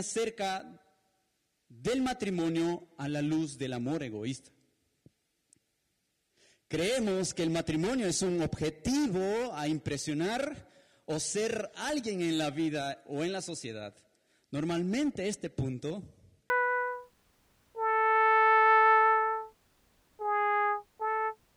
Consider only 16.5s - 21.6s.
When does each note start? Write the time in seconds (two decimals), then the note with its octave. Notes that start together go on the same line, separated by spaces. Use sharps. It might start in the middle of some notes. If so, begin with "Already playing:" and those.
Already playing: B4
17.78 A4
20.20 G#4
21.01 A4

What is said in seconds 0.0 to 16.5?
acerca del matrimonio a la luz del amor egoísta. Creemos que el matrimonio es un objetivo a impresionar o ser alguien en la vida o en la sociedad. Normalmente este punto,